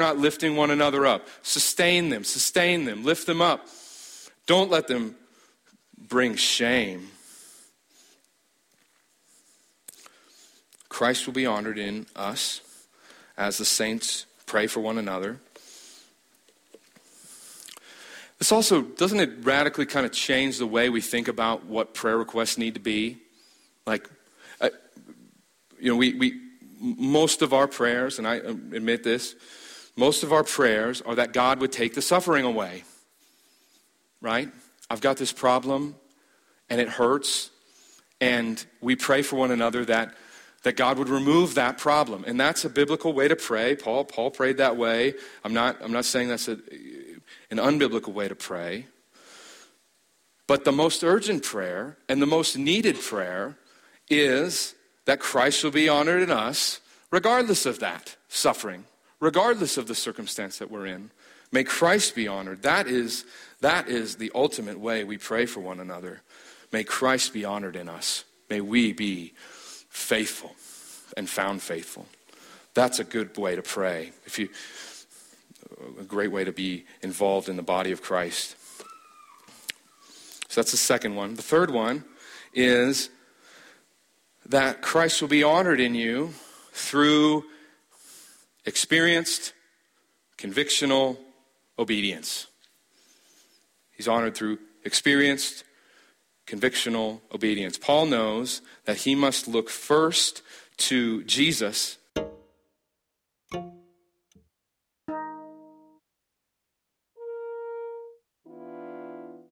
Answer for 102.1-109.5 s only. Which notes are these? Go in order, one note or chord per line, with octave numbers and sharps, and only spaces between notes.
G#3 D4 D#4 A#4 C#5
F3 C#6
D#4
A#4
E3 B3 D4 E4 F4